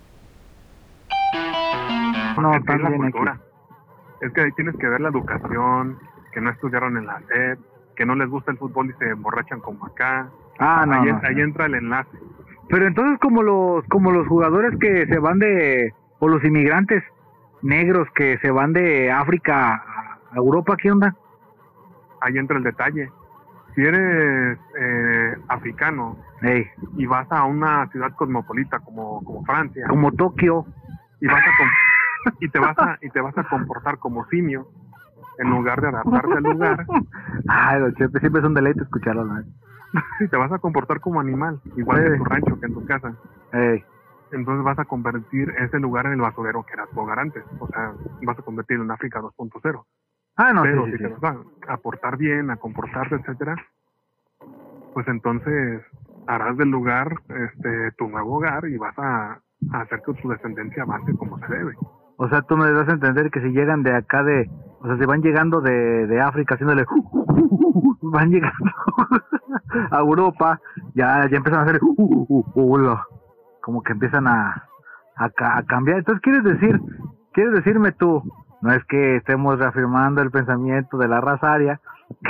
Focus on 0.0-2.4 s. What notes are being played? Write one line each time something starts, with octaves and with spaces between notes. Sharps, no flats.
G5
E3
E4
B2
A#3
A2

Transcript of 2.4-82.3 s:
no, que es están bien aquí. Es que ahí tienes que ver la educación, que no estudiaron en la SED, que no les gusta el fútbol y se emborrachan como acá. Ah, no, ahí, no. ahí entra el enlace. Pero entonces como los como los jugadores que se van de o los inmigrantes negros que se van de África a Europa, ¿qué onda? Ahí entra el detalle. Si eres eh, africano y vas a una ciudad cosmopolita como, como Francia como Tokio. y vas a y te vas a y te vas a comportar como simio en lugar de adaptarte al lugar Ay, don Chepe, siempre es un deleite escucharlo, ¿no? te vas a comportar como animal igual que en tu rancho que en tu casa. Entonces vas a convertir ese lugar en el basurero que era tu hogar antes o sea vas a convertir en África 2.0 Ah, no, pero sí, si sí, te sí. vas a, a portar bien a comportarte etcétera pues entonces harás del lugar este tu nuevo hogar y vas a, a hacer que tu descendencia avance como se debe O sea, tú me das a entender que si llegan de acá de, o sea, si van llegando de, de África haciéndole, van llegando a Europa, ya, ya empiezan a hacer, como que empiezan a, a, a cambiar. Entonces, ¿quieres decir, quieres decirme tú, no es que estemos reafirmando el pensamiento de la raza aria,